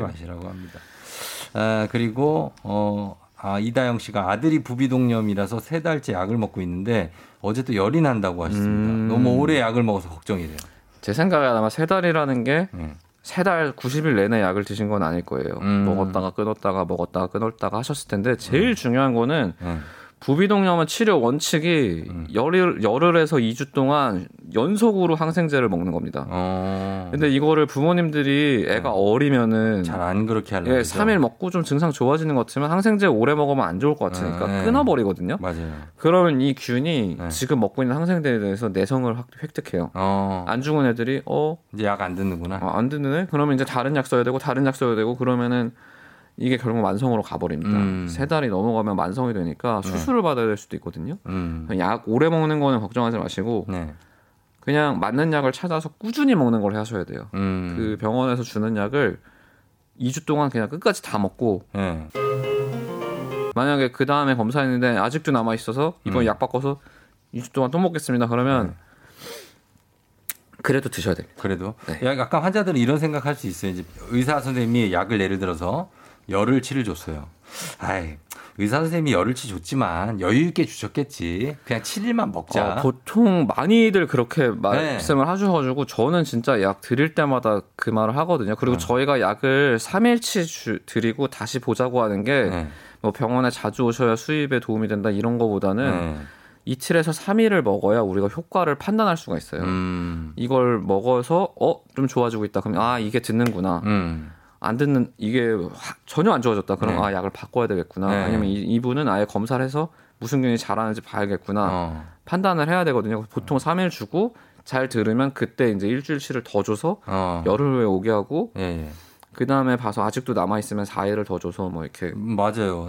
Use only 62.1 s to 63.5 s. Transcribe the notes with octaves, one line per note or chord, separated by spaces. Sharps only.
C3 G#4 C5
C3
D2 G#4 C5
C3
A#3
F3
D2 A#4 D5
C3
G#4 C5